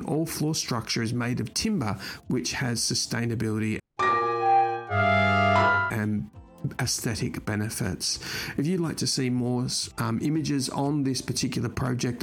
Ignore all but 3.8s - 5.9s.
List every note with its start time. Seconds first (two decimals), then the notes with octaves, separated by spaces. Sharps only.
3.99 A#2 G#5 D6 A#6
4.40 G5
4.90 G2 G#4 D5 E5 F5
5.56 B5 E6 F6